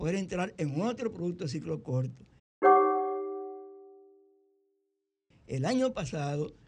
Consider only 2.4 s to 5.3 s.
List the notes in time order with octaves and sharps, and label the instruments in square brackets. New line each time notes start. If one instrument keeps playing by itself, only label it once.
[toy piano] D#4 G4 C#5 F#5 D6